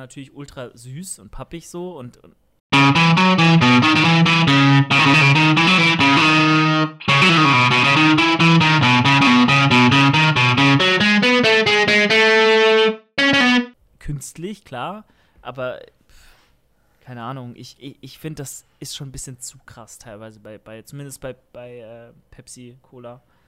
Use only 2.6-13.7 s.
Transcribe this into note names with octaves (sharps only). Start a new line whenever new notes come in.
C#3
E3
F#3
E3
B2
D#3
D#3
E3
E3
C#3
C#3
D#3
C#3
D#3
C#3
D#3
E3
F#3
E3
C#3
E3
D#3
C#3
F#3
E3
D#3
C#3
B2
B2
C#3
D#3
E3
E3
D#3
B2
C#3
C#3
B2
C#3
B2
C#3
D#3
B2
C#3
F#3
G#3
B3
A3
G#3
G#3
A3
C#4
C#4
B3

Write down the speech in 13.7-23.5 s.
künstlich, klar, aber keine Ahnung, ich, ich, ich finde, das ist schon ein bisschen zu krass teilweise bei, bei zumindest bei, bei äh, Pepsi Cola.